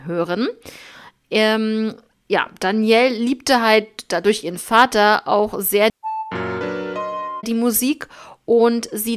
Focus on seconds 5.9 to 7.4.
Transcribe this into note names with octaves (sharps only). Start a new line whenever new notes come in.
A5
F#2 A#2 F#3 A#4
F#3 D4 B4
D#5 C6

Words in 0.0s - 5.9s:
hören. Ähm, ja, Danielle liebte halt dadurch ihren Vater auch sehr